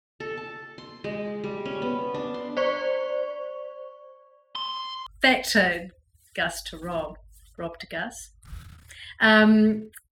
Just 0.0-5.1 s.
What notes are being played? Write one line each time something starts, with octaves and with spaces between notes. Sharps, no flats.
A4
A5
C6
G#3
G3
C#4
B3
D4
C6
C5 D5 C#6
C6